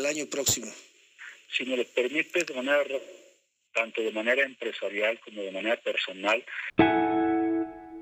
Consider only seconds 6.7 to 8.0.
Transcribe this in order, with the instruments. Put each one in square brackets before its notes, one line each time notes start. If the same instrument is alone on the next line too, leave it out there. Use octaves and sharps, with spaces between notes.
[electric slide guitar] E4 A4 E5 F#5 G#5